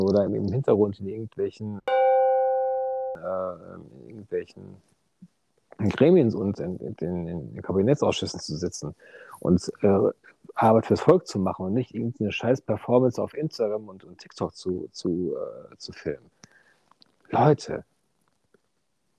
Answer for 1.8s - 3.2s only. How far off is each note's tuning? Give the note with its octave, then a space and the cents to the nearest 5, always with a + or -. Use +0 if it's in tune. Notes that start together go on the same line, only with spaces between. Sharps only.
C5 +0 G5 +0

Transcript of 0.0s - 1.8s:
oder im, im Hintergrund in irgendwelchen,